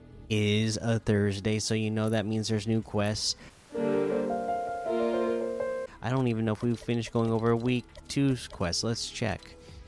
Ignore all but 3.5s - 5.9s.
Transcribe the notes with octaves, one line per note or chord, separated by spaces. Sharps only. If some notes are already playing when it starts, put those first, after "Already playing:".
D3 G3 A#3 D4 A#4
A#4
C5
F5
F5
F5
A#3 F4 A#4 E5
D5
C5
A#4
C5
C5